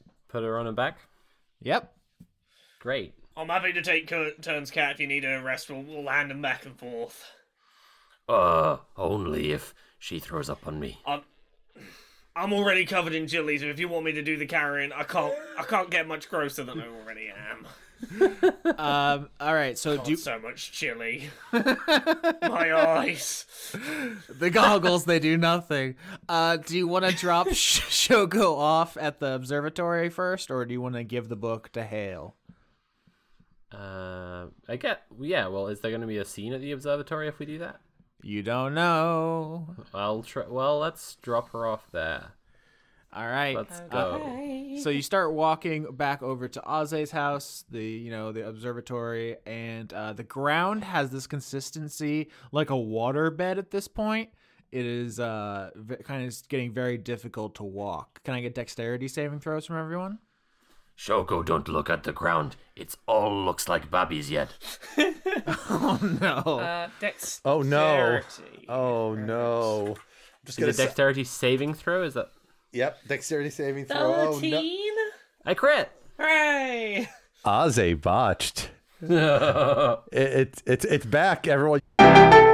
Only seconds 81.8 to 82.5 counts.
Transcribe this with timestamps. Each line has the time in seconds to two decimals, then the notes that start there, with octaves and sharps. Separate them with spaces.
81.99 C2 C3 E3 G4 G5
82.15 G4 G5
82.32 A4 A5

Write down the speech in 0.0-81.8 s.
put her on her back? "Yep." Great. I'm happy to take cur- turns, cat. If you need a rest, we'll, we'll hand them back and forth. Uh, only if she throws up on me. I'm I'm already covered in chili, so if you want me to do the carrying, I can't. I can't get much grosser than I already am. Um, all right. So God, do so much chili. My eyes. the goggles they do nothing. Uh, do you want to drop Sh- Shoko off at the observatory first, or do you want to give the book to Hale? Uh, I get. Yeah. Well, is there going to be a scene at the observatory if we do that? You don't know. I'll try. Well, let's drop her off there. All right. Let's go. So you start walking back over to Aze's house, the you know the observatory, and uh, the ground has this consistency like a water bed at this point. It is uh, v- kind of getting very difficult to walk. Can I get dexterity saving throws from everyone? Shoko, don't look at the ground. It's all looks like Babby's Yed. Oh no. Uh, Dex. Oh no! Oh no! I'm just Is it say, dexterity saving throw? Is that Yep, dexterity saving throw. Oh no! Thirteen. I crit? Hooray! Aze botched. it, it, it's it's back, everyone.